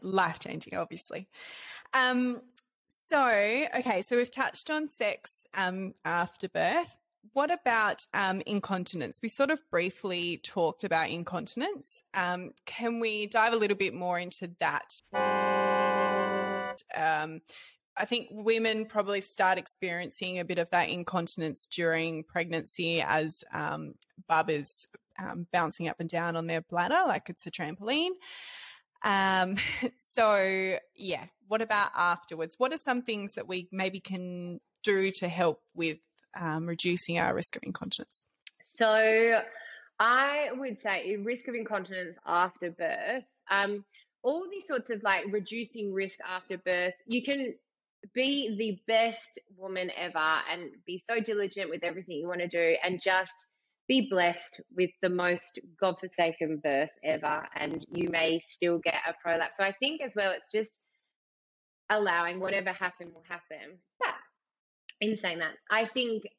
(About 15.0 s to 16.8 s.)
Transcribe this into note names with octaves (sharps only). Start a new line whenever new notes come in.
F2 G#2 G3 C5 D5 F#5 G#5 B5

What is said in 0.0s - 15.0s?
Life changing, obviously. Um, so, okay, so we've touched on sex um, after birth. What about um, incontinence? We sort of briefly talked about incontinence. Um, can we dive a little bit more into that?